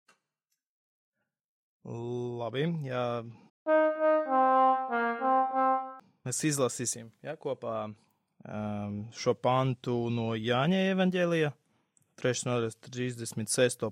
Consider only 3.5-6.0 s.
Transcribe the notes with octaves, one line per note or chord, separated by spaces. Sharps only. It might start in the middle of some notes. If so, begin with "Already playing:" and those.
D#4
D#4
C4
A#3
C4
C4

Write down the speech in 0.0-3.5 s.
Labi, jā,